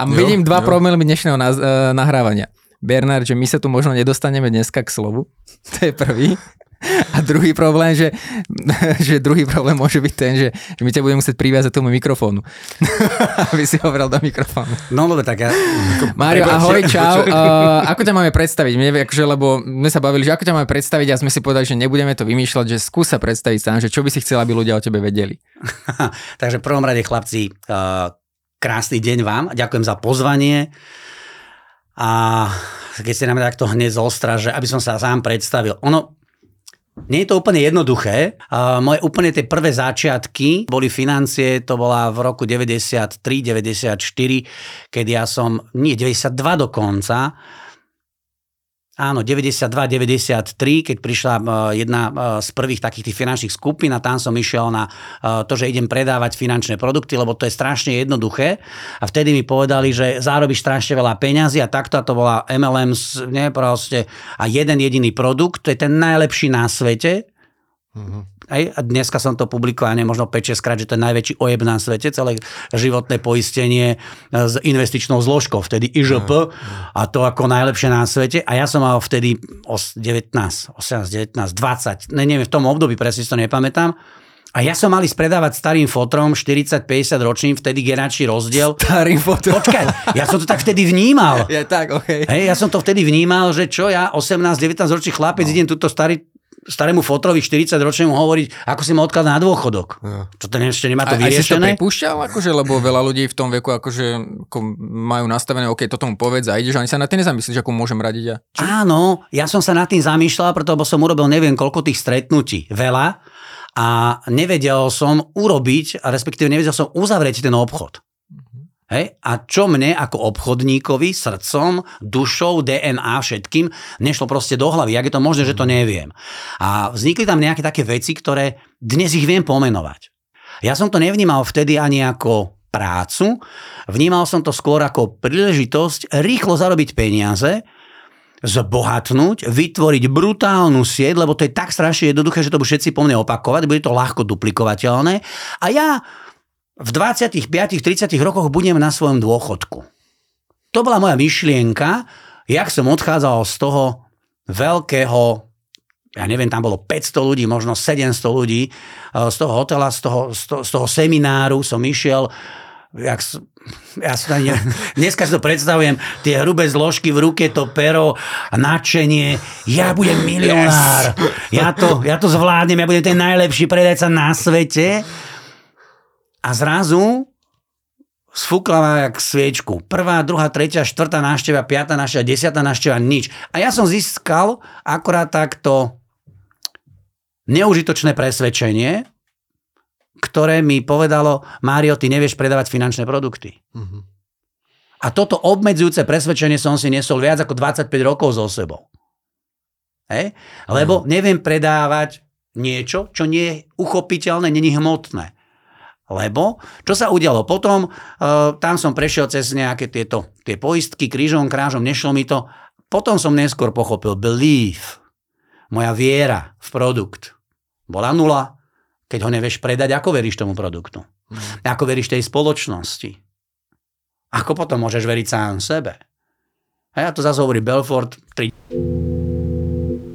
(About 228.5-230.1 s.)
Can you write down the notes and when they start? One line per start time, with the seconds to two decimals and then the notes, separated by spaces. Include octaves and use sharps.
228.73 E2 A#2 D3 E3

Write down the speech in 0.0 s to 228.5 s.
Jo, vidím dva jo. problémy dnešného uh, nahrávania. Bernard, že my sa tu možno nedostaneme dneska k slovu, to je prvý. A druhý problém, že, že druhý problém môže byť ten, že, že my ťa budeme musieť priviazať tomu mikrofónu. Aby si hovoril do mikrofónu. No dobre, tak ja... Mário, ahoj, čau. Uh, ako ťa máme predstaviť? Mne, akože, lebo sme sa bavili, že ako ťa máme predstaviť a sme si povedali, že nebudeme to vymýšľať, že skús sa predstaviť sám, že čo by si chcel, aby ľudia o tebe vedeli. Takže v prvom rade, chlapci, uh, krásny deň vám. Ďakujem za pozvanie. A keď ste nám takto hneď zostra, že aby som sa sám predstavil. Ono, nie je to úplne jednoduché. Moje úplne tie prvé začiatky boli financie, to bola v roku 93, 94, keď ja som, nie, 92 dokonca, Áno, 92-93, keď prišla uh, jedna uh, z prvých takých tých finančných skupín a tam som išiel na uh, to, že idem predávať finančné produkty, lebo to je strašne jednoduché. A vtedy mi povedali, že zarobíš strašne veľa peňazí a takto a to bola MLM, nie, proste, a jeden jediný produkt, to je ten najlepší na svete. Hej, a dneska som to publikoval, ne, možno 5-6 krát, že to je najväčší ojeb na svete, celé životné poistenie e, s investičnou zložkou, vtedy IŽP a to ako najlepšie na svete. A ja som mal vtedy os- 19, 18, 19, 20, ne, neviem, v tom období, presne si to nepamätám. A ja som mali spredávať starým fotrom 40-50 ročným, vtedy generačný rozdiel. Starým fotom. Počkaj, ja som to tak vtedy vnímal. Je tak, ok. Hej, ja som to vtedy vnímal, že čo ja, 18-19 ročný chlapec, no. idem túto starý, starému fotrovi 40 ročnému hovoriť, ako si ma odkladá na dôchodok. Čo to ešte nemá to A, aj si to vyriešené? pripúšťal, akože, lebo veľa ľudí v tom veku akože, ako majú nastavené, OK, toto mu povedz a ideš, ani sa na tým nezamyslíš, ako môžem radiť ja. Áno, ja som sa nad tým zamýšľal, preto lebo som urobil neviem koľko tých stretnutí. Veľa. A nevedel som urobiť, a respektíve nevedel som uzavrieť ten obchod. Hej? A čo mne ako obchodníkovi, srdcom, dušou, DNA, všetkým, nešlo proste do hlavy. Jak je to možné, že to neviem. A vznikli tam nejaké také veci, ktoré dnes ich viem pomenovať. Ja som to nevnímal vtedy ani ako prácu, vnímal som to skôr ako príležitosť rýchlo zarobiť peniaze, zbohatnúť, vytvoriť brutálnu sieť, lebo to je tak strašne jednoduché, že to budú všetci po mne opakovať, bude to ľahko duplikovateľné. A ja v 25-30 rokoch budem na svojom dôchodku. To bola moja myšlienka, jak som odchádzal z toho veľkého, ja neviem, tam bolo 500 ľudí, možno 700 ľudí, eh, z toho hotela, z toho, z toho, z toho semináru som išiel, jak, ja ani, ne- dneska si to predstavujem, tie hrubé zložky v ruke, to pero, nadšenie, ja budem milionár, ja, to, ja to zvládnem, ja budem ten najlepší predajca na svete. A zrazu sfúkla jak sviečku. Prvá, druhá, tretia, štvrtá návšteva, piatá návšteva, desiatá návšteva, nič. A ja som získal akorát takto neužitočné presvedčenie, ktoré mi povedalo, Mário, ty nevieš predávať finančné produkty. Mhm. A toto obmedzujúce presvedčenie som si nesol viac ako 25 rokov so sebou. Hej? Lebo neviem predávať niečo, čo nie je uchopiteľné, není hmotné. Lebo, čo sa udialo potom, uh, tam som prešiel cez nejaké tieto tie poistky, krížom, krážom, nešlo mi to. Potom som neskôr pochopil, belief, moja viera v produkt, bola nula. Keď ho nevieš predať, ako veríš tomu produktu? Ako veríš tej spoločnosti? Ako potom môžeš veriť sám sebe? A ja to zase hovorí Belfort, tri